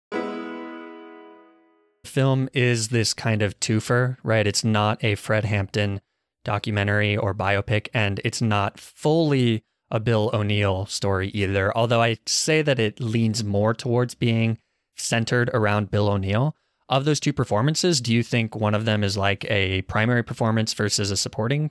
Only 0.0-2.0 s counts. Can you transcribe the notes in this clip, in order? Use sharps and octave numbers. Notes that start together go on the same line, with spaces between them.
G#3 B3 E4